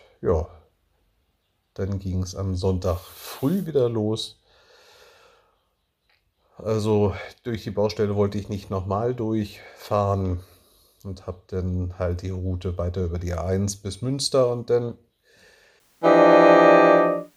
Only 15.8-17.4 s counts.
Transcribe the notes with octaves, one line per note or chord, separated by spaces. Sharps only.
E3 F3 D4 G4 D5 D#5